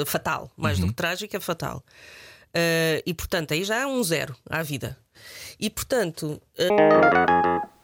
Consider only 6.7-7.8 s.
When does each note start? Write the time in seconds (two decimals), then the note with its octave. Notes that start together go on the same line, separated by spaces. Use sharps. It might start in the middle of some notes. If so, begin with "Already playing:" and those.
Already playing: G#3
6.78 D#3
6.91 D#5
6.95 F2
7.03 F5
7.12 F2 F#5
7.28 F2 G#5
7.44 F2